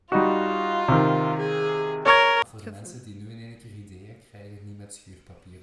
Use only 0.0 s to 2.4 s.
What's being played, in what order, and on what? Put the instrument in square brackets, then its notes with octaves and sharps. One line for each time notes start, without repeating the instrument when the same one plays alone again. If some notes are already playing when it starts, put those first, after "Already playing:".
[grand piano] G3 D#4 F#4 [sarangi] F4
[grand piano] C3 D#3
[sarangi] G#4
[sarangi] A#4 [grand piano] C#5 C#6 G#6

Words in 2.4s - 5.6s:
voor de mensen die nu in één keer ideeën krijgen, niet met schuurpapier